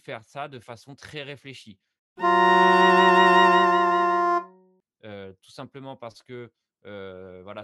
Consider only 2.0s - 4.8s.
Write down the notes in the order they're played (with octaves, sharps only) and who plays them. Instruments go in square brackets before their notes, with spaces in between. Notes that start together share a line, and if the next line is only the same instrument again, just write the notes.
[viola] F#3 A#5 [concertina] F4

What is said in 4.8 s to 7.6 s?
tout simplement parce que voilà,